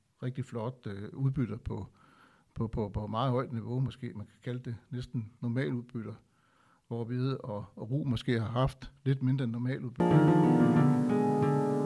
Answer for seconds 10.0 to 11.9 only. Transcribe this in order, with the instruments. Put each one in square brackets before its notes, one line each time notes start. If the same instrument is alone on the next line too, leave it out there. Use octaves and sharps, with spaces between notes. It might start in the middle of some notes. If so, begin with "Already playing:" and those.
Already playing: [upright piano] F3 A#3 D4 [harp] G#3
[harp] D3 [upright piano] D#3
[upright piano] F3
[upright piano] B2 [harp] B3
[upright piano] A#2
[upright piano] B2 [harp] D3
[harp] G#3
D3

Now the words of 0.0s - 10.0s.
rigtig flot øh, udbytter på, på, på, på meget højt niveau, måske man kan kalde det næsten normal udbytter, hvor hvide og, og ru måske har haft lidt mindre end normal